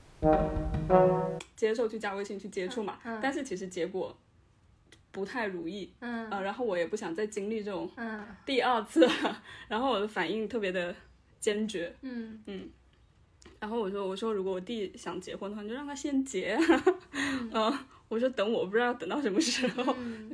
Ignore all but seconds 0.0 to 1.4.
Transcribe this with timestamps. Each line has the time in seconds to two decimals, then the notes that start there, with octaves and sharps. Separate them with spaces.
0.23 D#3 E3
0.33 F#3
0.39 E3
0.56 D#3
0.74 D#3
0.90 E3 F#3